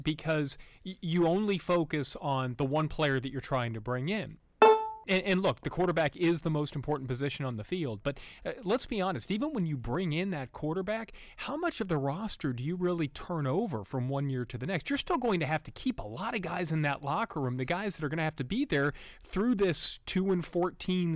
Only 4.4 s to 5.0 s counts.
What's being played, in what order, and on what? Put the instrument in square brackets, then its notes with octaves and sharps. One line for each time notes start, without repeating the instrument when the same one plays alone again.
[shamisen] A4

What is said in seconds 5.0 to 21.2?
And, and look, the quarterback is the most important position on the field. But uh, let's be honest, even when you bring in that quarterback, how much of the roster do you really turn over from one year to the next? You're still going to have to keep a lot of guys in that locker room, the guys that are going to have to be there through this 2 and 14